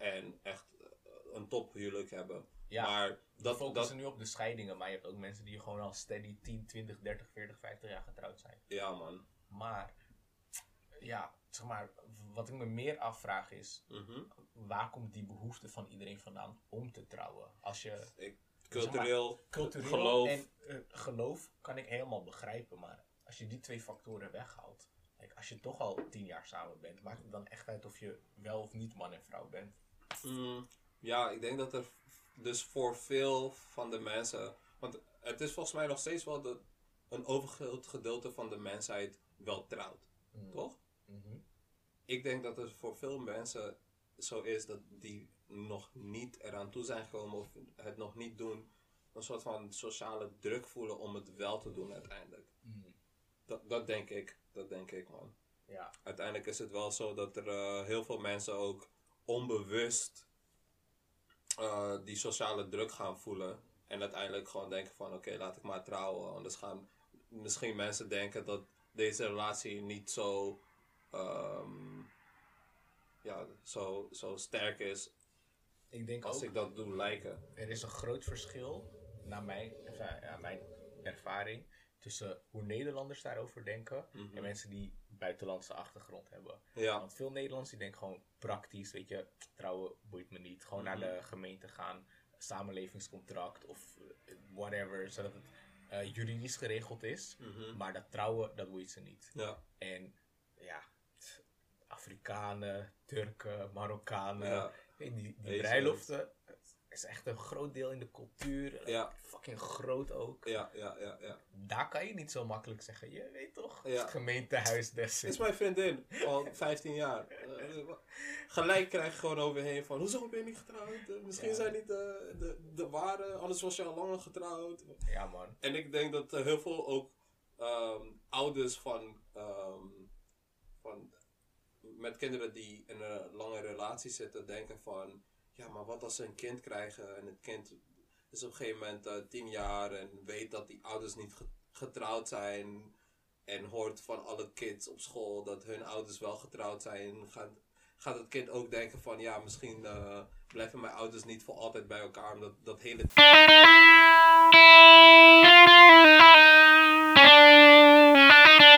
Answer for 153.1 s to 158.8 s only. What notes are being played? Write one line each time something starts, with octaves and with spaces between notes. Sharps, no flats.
D4
D#4
D#4
E4
E4
F4
F4
E4
D#4
E4
D#4
C#4
D4
C#4
D4
D#4
D4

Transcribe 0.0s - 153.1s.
en echt eh, een tophuwelijk hebben. Ja, maar dat, focussen dat, nu op de scheidingen, maar je hebt ook mensen die gewoon al steady 10, 20, 30, 40, 50 jaar getrouwd zijn. ja man. Maar, ja, zeg maar, wat ik me meer afvraag is, Mhm. waar komt die behoefte van iedereen vandaan om te trouwen? Als je Ik, cultureel, cultureel geloof. en eh, geloof kan ik helemaal begrijpen, maar als je die twee factoren weghaalt, kijk, als je toch al 10 jaar samen bent, maakt het dan echt uit of je wel of niet man en vrouw bent? Mm, ja, ik denk dat er dus voor veel van de mensen. Want het is volgens mij nog steeds wel dat een overgroot gedeelte van de mensheid wel trouwt. Toch? Mhm. Ik denk dat er voor veel mensen zo is dat die nog niet eraan toe zijn gekomen of het nog niet doen, een soort van sociale druk voelen om het wel te doen uiteindelijk. Dat, dat denk ik, dat denk ik man. Ja. Uiteindelijk is het wel zo dat er eh, heel veel mensen ook onbewust eh, die sociale druk gaan voelen. En uiteindelijk gewoon denken van oké, laat ik maar trouwen. Anders gaan misschien mensen denken dat deze relatie niet zo, ehm, ja, zo, zo sterk is Ik denk als ook, ik dat doe lijken. er is een groot verschil, naar mijn, enfin, ja, mijn ervaring, tussen hoe Nederlanders daarover denken en mensen die buitenlandse achtergrond hebben. Ja. Want veel Nederlanders die denken gewoon praktisch, weet je, trouwen boeit me niet. Gewoon naar de gemeente gaan, samenlevingscontract of eh, whatever, zodat het eh, juridisch geregeld is. Maar dat trouwen, dat boeit ze niet. Ja, En ja, Afrikanen, Turken, Marokkanen, Ja. die, die bruiloften, is echt een groot deel in de cultuur. Ja. Fucking groot ook. ja, ja, ja. ja. Daar kan je niet zo makkelijk zeggen, je weet toch? Ja. Het gemeentehuis des Dit is mijn vriendin, al 15 jaar. Eh, gelijk krijg je gewoon overheen van, hoezo ben je niet getrouwd? Eh, misschien Ja. zijn niet de, de, de ware, anders was je al langer getrouwd. Ja man. En ik denk dat er heel veel ook ehm, ouders van, ehm, van met kinderen die in een lange relatie zitten denken van ja, maar wat als ze een kind krijgen en het kind is op een gegeven moment eh, tien jaar en weet dat die ouders niet ge- getrouwd zijn en hoort van alle kids op school dat hun ouders wel getrouwd zijn, gaat, gaat het kind ook denken van ja, misschien eh, blijven mijn ouders niet voor altijd bij elkaar. Omdat dat hele